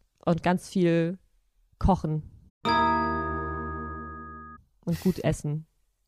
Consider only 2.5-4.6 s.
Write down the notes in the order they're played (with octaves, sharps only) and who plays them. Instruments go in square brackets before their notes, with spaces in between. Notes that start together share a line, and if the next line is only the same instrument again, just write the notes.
[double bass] D#2 [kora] A#3 E4 [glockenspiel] D#6 G#6